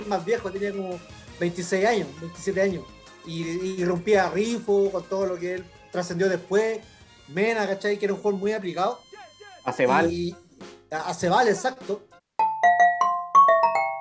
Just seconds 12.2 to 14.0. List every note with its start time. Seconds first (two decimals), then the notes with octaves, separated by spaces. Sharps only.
12.39 A5
12.63 F5
12.80 F5
13.01 C6
13.35 C#6
13.48 E5
13.63 A#5
13.75 G5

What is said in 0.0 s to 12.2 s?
más viejos, tenía como 26 años, 27 años. Y, y rompía Rifo con todo lo que él trascendió después. Mena, ¿cachai? Que era un jugador muy aplicado. A Cebal. Y a a Cebal, exacto,